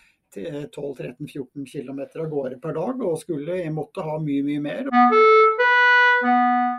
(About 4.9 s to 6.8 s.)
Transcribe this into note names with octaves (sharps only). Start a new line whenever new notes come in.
B3
A4
B4
B3